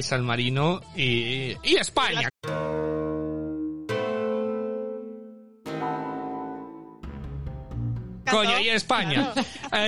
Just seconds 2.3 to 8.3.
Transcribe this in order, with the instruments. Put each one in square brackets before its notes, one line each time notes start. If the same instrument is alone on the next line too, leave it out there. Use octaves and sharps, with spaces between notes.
[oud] D#2 D#3
A3 B3 C4
[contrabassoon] A1 [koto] D#3 G#3 C4
[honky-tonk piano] F#5 A5 B5
[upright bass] C#2
C#3
C3
A#1
F#3